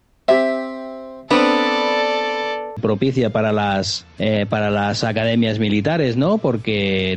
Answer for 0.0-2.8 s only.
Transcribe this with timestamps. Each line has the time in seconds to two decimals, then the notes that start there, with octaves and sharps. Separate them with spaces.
0.28 C4 G4 E5
1.31 B3 C4 D4 A4 B4 D5 A#5